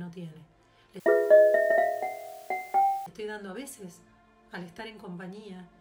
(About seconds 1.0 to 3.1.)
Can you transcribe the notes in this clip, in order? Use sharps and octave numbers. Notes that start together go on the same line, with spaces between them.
F4 G#4 B4 E5
D#5
E5
E5
F5
F#5
F#5
G5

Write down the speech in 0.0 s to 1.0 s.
no tiene. Le